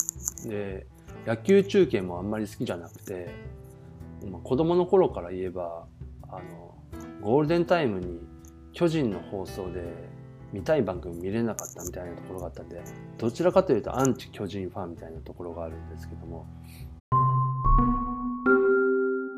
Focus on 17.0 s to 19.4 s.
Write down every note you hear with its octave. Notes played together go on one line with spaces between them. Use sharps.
C3 C6
D1 C#6
B3
C4 G4 F6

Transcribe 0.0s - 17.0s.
で、野球中継もあんまり好きじゃなくて、子供の頃から言えばあのゴールデンタイムに巨人の放送で見たい番組見れなかったみたいなところがあったんでどちらかというとアンチ巨人ファンみたいなところがあるんですけども